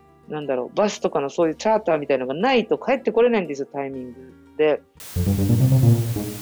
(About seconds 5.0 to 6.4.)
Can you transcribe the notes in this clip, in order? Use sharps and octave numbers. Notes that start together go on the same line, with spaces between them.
F2
G2
G2
A#2
C3
C3
A#2
G#2